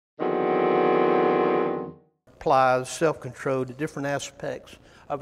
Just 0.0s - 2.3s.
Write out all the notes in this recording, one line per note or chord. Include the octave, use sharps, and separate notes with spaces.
E2 D3 D#3 F#3 C4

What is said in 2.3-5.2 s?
applies self control to different aspects of